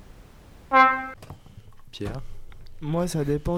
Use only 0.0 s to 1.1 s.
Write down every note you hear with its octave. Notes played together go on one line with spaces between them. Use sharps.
C4